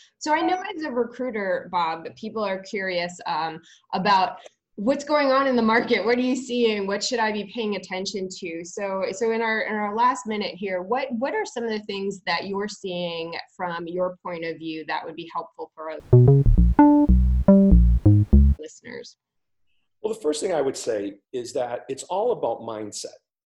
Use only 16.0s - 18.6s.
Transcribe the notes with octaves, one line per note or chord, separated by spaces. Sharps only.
B2
C#3
D1
A#1
D4
B1
G3
A#1
G#2
C#2